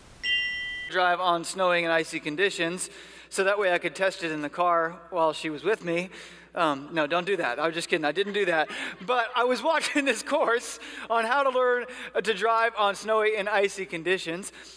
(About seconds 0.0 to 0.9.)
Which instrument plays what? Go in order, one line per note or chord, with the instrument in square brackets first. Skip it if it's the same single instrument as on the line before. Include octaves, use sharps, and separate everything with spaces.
[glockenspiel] B6 F7 G7